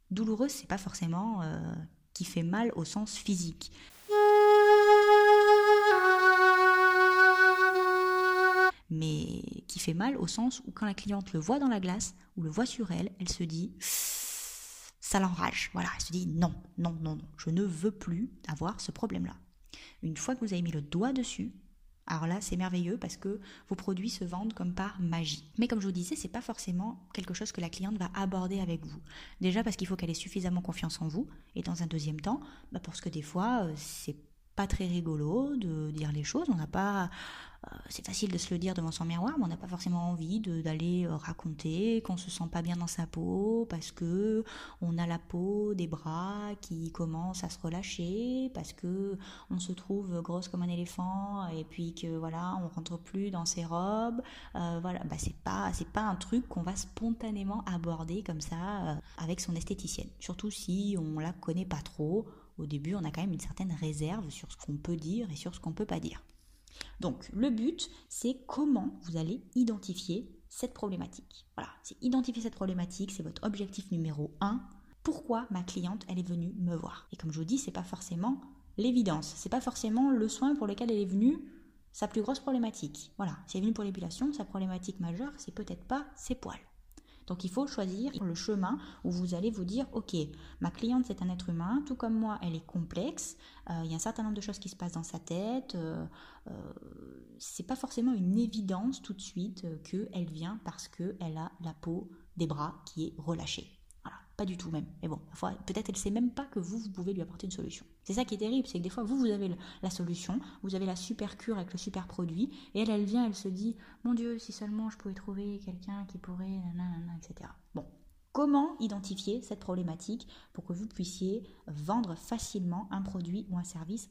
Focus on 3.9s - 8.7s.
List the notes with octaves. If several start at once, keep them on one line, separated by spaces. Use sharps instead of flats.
G#4
F#4
F#4